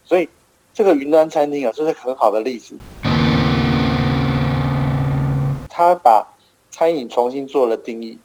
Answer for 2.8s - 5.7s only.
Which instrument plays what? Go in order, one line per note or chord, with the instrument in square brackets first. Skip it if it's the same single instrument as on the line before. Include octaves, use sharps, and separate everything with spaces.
[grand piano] A1 D#2 [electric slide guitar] C#3 B3 C4